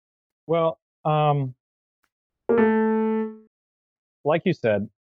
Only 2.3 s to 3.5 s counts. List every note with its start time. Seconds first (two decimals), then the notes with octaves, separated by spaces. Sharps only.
2.49 A#3
2.58 A3